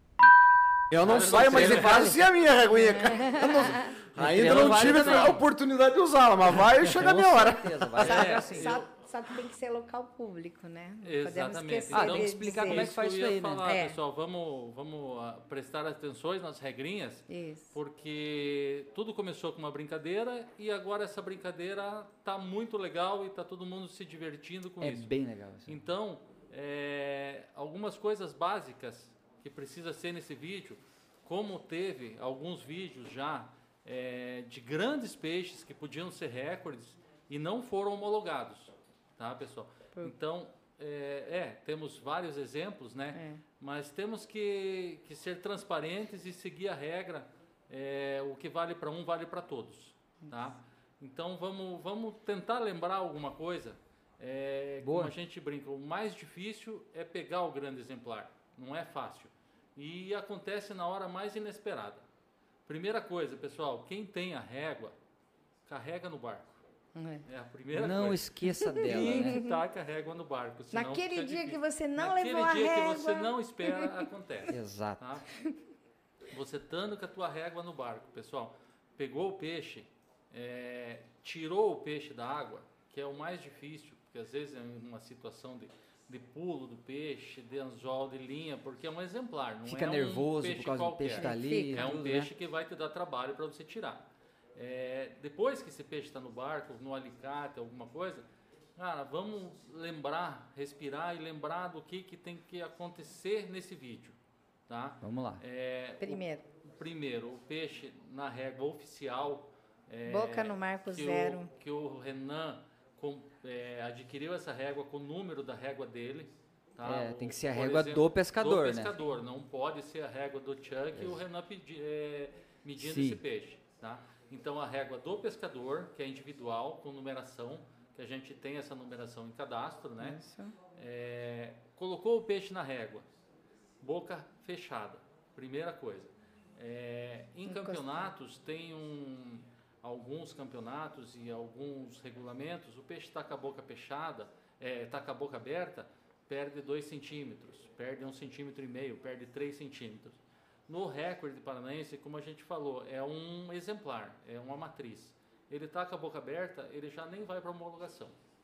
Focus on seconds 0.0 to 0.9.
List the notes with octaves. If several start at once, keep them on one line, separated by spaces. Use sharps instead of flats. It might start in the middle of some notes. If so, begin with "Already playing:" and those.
B5 G6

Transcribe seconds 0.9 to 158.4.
Eu não saio mais de treino- casa sem a minha reguinha. Eu não- Ainda não vale tive também. a oportunidade de usá-la, mas vai chegar a Com minha hora. certeza, vai chegar assim. só- só que tem que ser local público, né? Não podemos Exatamente. esquecer Ah, Então, tem que de explicar dizer. como é que faz isso aí, né? falar, É. pessoal, vamos, vamos ah, prestar atenções nas regrinhas, Isso. porque tudo começou com uma brincadeira e agora essa brincadeira tá muito legal e tá todo mundo se divertindo com É isso. bem legal. Assim. Então, é, algumas coisas básicas que precisa ser nesse vídeo, como teve alguns vídeos já é, de grandes peixes que podiam ser recordes e não foram homologados, tá, pessoal? Então, é, é, temos vários exemplos, né? É. Mas temos que, que ser transparentes e seguir a regra. é, o que vale para um vale para todos, tá? Então vamos, vamos tentar lembrar alguma coisa. É, Boa. como a gente brinca, o mais difícil é pegar o grande exemplar. Não é fácil. E acontece na hora mais inesperada. Primeira coisa, pessoal, quem tem a régua, carrega no barco. É. É a primeira Não coisa. esqueça dela, Tem né? que taca a régua no barco. senão Naquele dia que você não Naquele levou a dia régua. que você não espera, acontece. Exato. Tá? Você estando com a tua régua no barco, pessoal, pegou o peixe, é, tirou o peixe da água, que é o mais difícil, porque às vezes é uma situação de, de pulo do peixe, de anzol, de linha, porque é um exemplar, não Fica é um nervoso peixe por causa qualquer. do peixe estar ali. É um tudo, peixe né? que vai te dar trabalho para você tirar. É, depois que esse peixe está no barco, no alicate, alguma coisa, cara, vamos lembrar, respirar e lembrar do que, que tem que acontecer nesse vídeo. Tá? Vamos lá. É, Primeiro. O, primeiro, o peixe na régua oficial. é, Boca no marco que zero. O, que o Renan com- é, adquiriu essa régua com o número da régua dele. Tá? É, O- tem que ser a régua do pescador, né? Do pescador, não pode ser a régua do Chuck e o Renan pedi, é, medindo Sim. esse peixe. Tá? Então a régua do pescador, que é individual, com numeração, que a gente tem essa numeração em cadastro, né? Isso. É, colocou o peixe na régua, boca fechada, primeira coisa. É, em campeonatos, tem um, alguns campeonatos e alguns regulamentos, o peixe está com a boca fechada, está com a boca aberta, perde 2 centímetros, perde 1 um centímetro e meio, perde 3 centímetros. No recorde paranaense, como a gente falou, é um exemplar, é uma matriz. Ele está com a boca aberta, ele já nem vai para homologação.